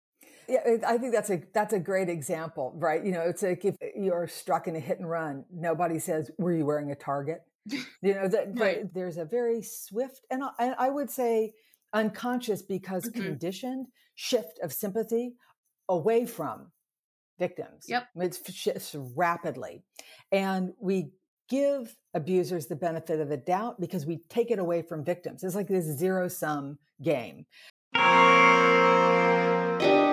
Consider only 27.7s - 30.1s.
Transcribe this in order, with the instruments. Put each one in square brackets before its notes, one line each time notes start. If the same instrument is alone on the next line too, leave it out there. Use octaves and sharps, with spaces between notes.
[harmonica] F3 A#3 C4 [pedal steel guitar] A#4 C#5
[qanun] D4 G4 D#5